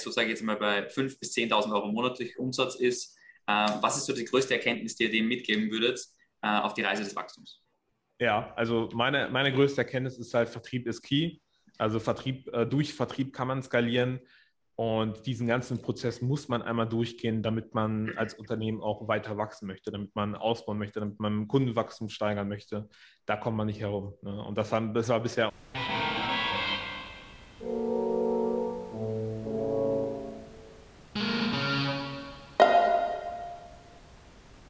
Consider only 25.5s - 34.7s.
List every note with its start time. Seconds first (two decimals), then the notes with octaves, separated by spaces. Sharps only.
25.75 C3 B4
25.89 A2 D#3
26.16 B2 C4
26.29 B4 C#5
26.52 G2 C5
27.62 F#3 A#3 A4 B4
28.92 A2
29.43 D#2 A2 C#3 A3 G4 C#5
31.16 G#3 A#3
31.53 C#3 C#4
32.60 D#5 F5